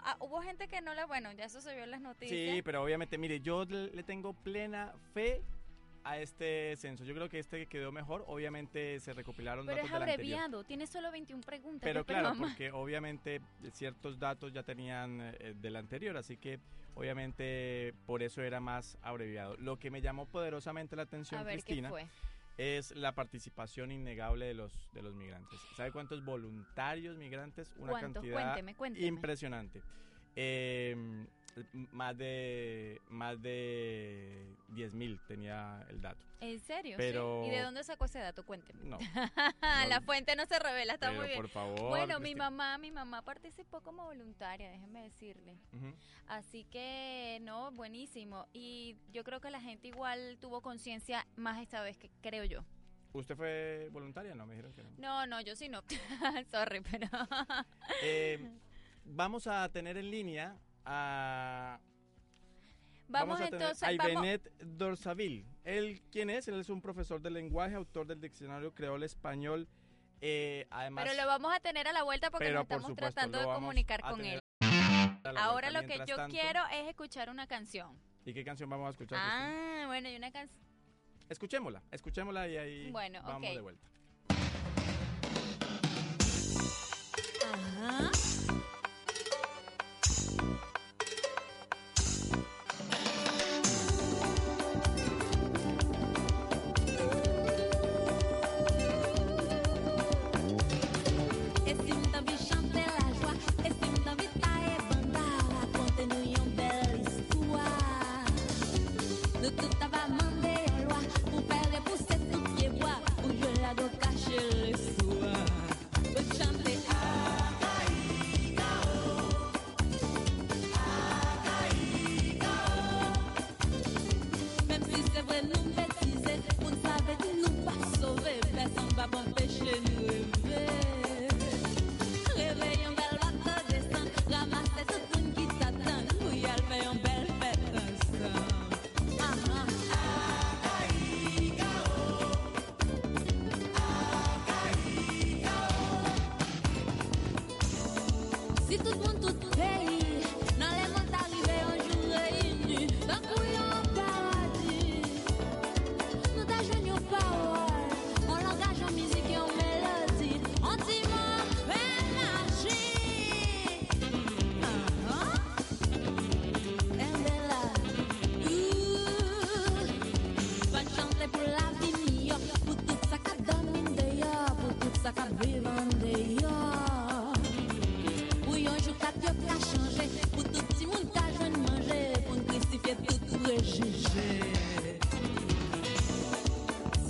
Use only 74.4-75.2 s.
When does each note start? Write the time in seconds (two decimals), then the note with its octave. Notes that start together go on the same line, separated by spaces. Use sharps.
74.62 A2
74.71 F3
74.80 F#2
74.89 G2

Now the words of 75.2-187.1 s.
a Ahora vuelta. lo que yo tanto- quiero es escuchar una canción. ¿Y qué canción vamos a escuchar? Cristina? Ah, bueno, y una canción... Escuchémosla, escuchémosla y ahí Bueno, vamos de vuelta.